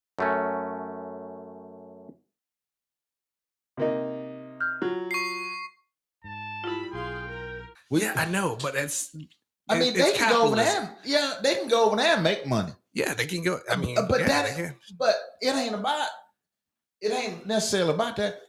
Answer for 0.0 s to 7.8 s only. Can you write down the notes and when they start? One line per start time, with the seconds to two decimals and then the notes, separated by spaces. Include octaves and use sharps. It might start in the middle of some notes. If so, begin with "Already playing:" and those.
0.19 F#2 A3 C#4
3.77 C3 A#3 D#4
4.60 F6 G6
4.82 F#3 F4
5.11 C#6 C7
6.24 G#2 A5
6.64 G3 E4 F4 B5
6.93 B1 G#4 F5 G5 C6
7.28 A#4